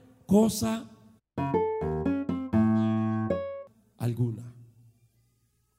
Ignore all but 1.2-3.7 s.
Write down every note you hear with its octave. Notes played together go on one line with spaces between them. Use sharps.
C#3
A4
D#2
C#4
C4
A2
C#5